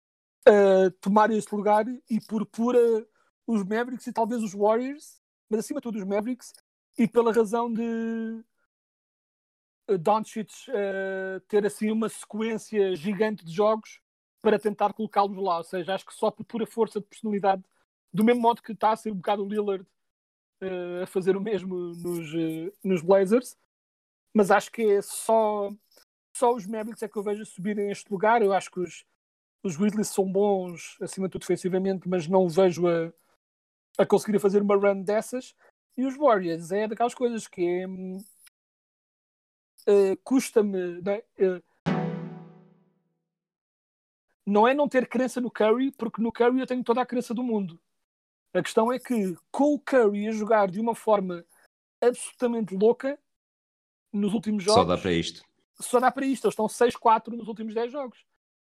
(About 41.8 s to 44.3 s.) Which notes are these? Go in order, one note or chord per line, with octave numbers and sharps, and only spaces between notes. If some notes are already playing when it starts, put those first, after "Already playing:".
E3 F#3 G3 A3 B3